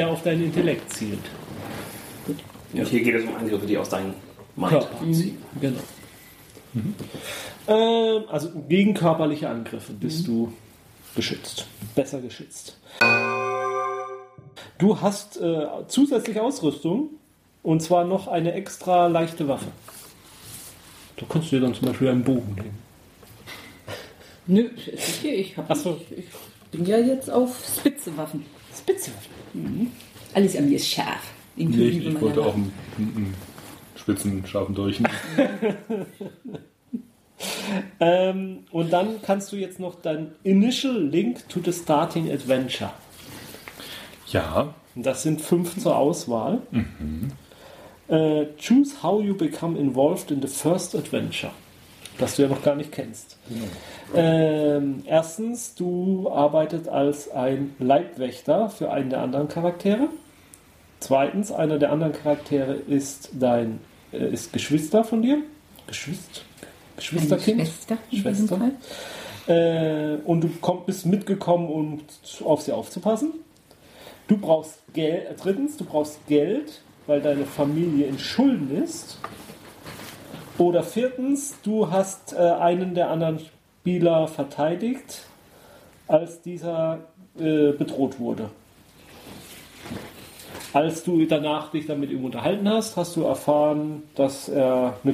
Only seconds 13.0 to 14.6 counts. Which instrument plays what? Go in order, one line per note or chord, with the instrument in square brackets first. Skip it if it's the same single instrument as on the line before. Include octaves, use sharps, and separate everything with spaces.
[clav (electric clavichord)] A#2 [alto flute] G4 [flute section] C5 F#5 D6 [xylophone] F#6 D#7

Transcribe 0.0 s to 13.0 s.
der auf dein Intellekt zielt. Und hier geht es um Angriffe, die aus deinem Mind Körper ziehen. Genau. Ähm, also gegen körperliche Angriffe bist du geschützt. Besser geschützt.